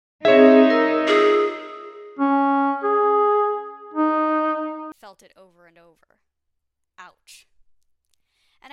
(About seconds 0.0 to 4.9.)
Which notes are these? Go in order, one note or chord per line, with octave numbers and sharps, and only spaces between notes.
C4 D#4 G#4 C#5 E5
A#4 E6
F4 G#4 E6
C#4
G#4
D#4